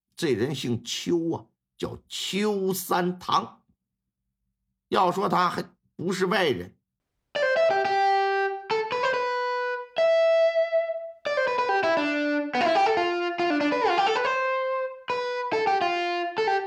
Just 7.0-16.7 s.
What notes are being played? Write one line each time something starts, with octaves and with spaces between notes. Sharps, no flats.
D5
C5
E5
G4
G4
A4
B4
C5
B4
E5
D5
C5
B4
B4
G4
E4
D4
B3
F4
E4
G4
A4
F4
F4
D4
D4
B4
F4
G4
A4
B4
C5
B4
A4
G4
F4
A4
G4